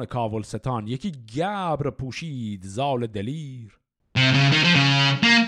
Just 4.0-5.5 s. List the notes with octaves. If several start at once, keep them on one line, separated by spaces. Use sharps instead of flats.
C3
C#3
D#3
F3
C#3
A#3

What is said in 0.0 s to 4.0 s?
کاول ستان یکی گبر پوشید زال دلیر